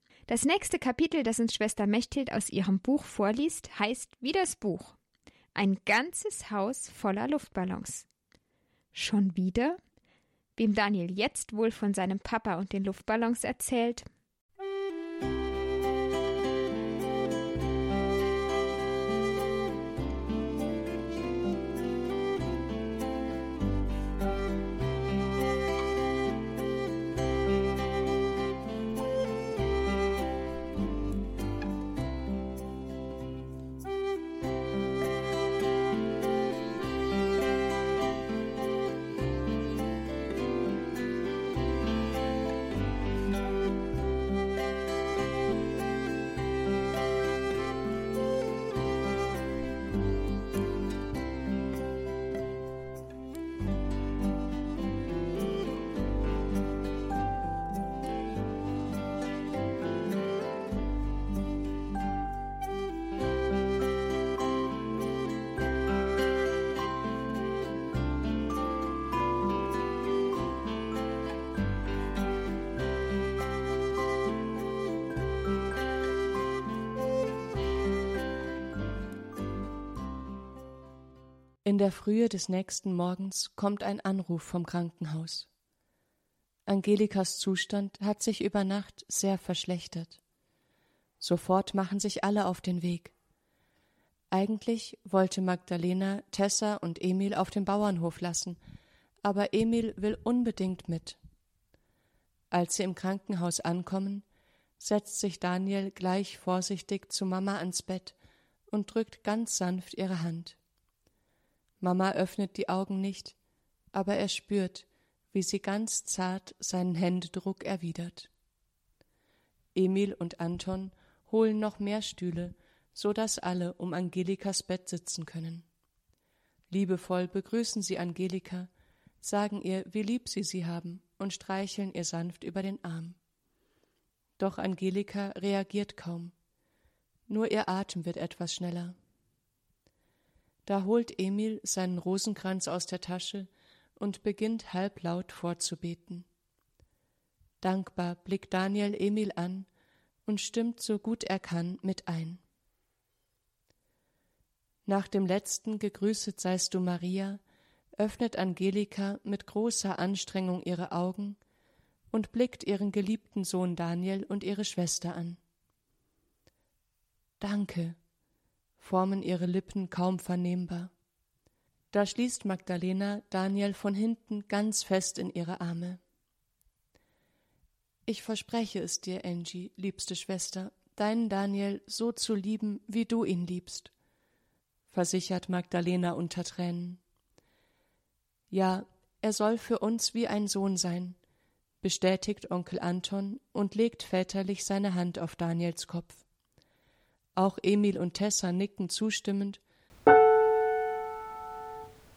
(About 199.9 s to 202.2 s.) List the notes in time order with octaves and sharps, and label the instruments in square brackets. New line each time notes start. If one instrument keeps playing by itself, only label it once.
[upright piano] A4 F#5 A5 F#6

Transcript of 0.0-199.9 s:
Das nächste Kapitel, das uns Schwester Mechthild aus ihrem Buch vorliest, heißt wie das Buch. Ein ganzes Haus voller Luftballons. Schon wieder? Wem Daniel jetzt wohl von seinem Papa und den Luftballons erzählt, In der Frühe des nächsten Morgens kommt ein Anruf vom Krankenhaus. Angelikas Zustand hat sich über Nacht sehr verschlechtert. Sofort machen sich alle auf den Weg. Eigentlich wollte Magdalena Tessa und Emil auf dem Bauernhof lassen, aber Emil will unbedingt mit. Als sie im Krankenhaus ankommen, setzt sich Daniel gleich vorsichtig zu Mama ans Bett und drückt ganz sanft ihre Hand. Mama öffnet die Augen nicht, aber er spürt, wie sie ganz zart seinen Händedruck erwidert. Emil und Anton holen noch mehr Stühle, so dass alle um Angelikas Bett sitzen können. Liebevoll begrüßen sie Angelika, sagen ihr, wie lieb sie sie haben und streicheln ihr sanft über den Arm. Doch Angelika reagiert kaum. Nur ihr Atem wird etwas schneller. Da holt Emil seinen Rosenkranz aus der Tasche und beginnt halblaut vorzubeten. Dankbar blickt Daniel Emil an und stimmt so gut er kann mit ein. Nach dem letzten Gegrüßet seist du Maria öffnet Angelika mit großer Anstrengung ihre Augen und blickt ihren geliebten Sohn Daniel und ihre Schwester an. Danke, formen ihre Lippen kaum vernehmbar. Da schließt Magdalena Daniel von hinten ganz fest in ihre Arme. Ich verspreche es dir, Angie, liebste Schwester, deinen Daniel so zu lieben, wie du ihn liebst, versichert Magdalena unter Tränen. Ja, er soll für uns wie ein Sohn sein, bestätigt Onkel Anton und legt väterlich seine Hand auf Daniels Kopf. Auch Emil und Tessa nicken zustimmend